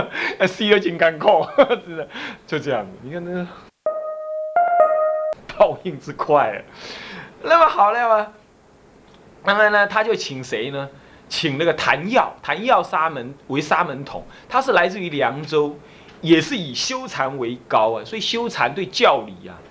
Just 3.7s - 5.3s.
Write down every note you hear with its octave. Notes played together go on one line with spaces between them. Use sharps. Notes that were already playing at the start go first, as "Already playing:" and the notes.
D#5
F5
F5
D#5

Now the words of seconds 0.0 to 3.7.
吸了金刚扣，真的就这样子。你看那个